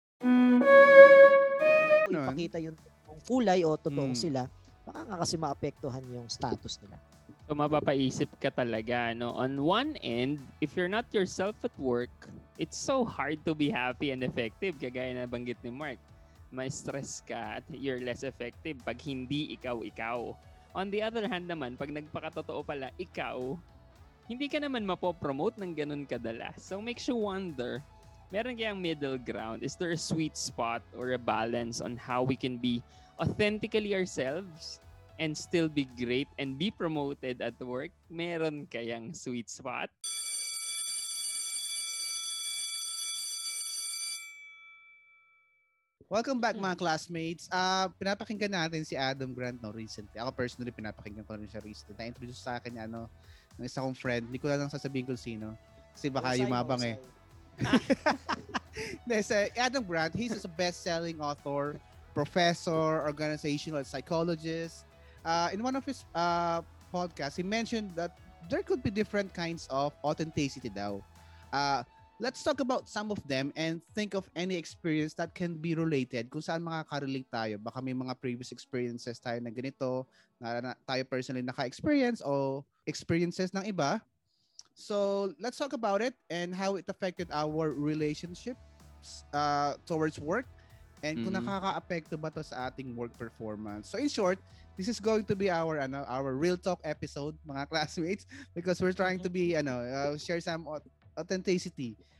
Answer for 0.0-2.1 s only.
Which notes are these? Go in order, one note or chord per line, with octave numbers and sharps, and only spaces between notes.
B3
C#5
D#5